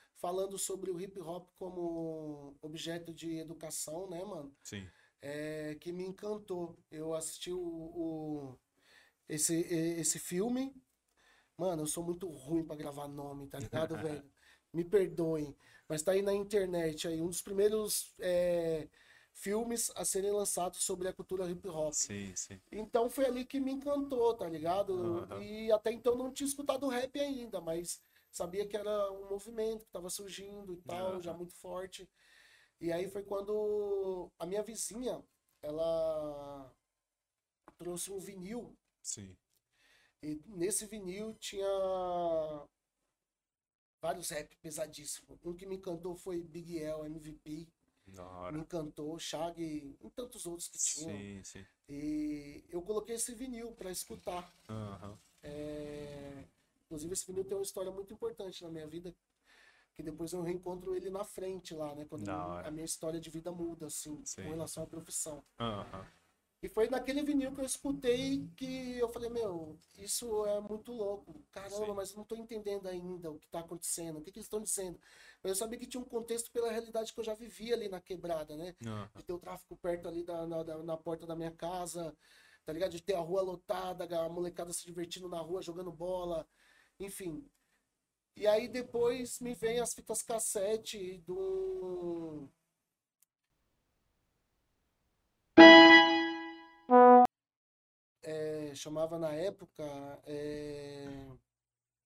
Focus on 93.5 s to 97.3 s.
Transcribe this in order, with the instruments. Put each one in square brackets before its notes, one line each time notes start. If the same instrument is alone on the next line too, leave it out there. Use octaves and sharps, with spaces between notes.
[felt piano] E4 [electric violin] G#5 B5
[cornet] B3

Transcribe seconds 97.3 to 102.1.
é, chamava na época. É...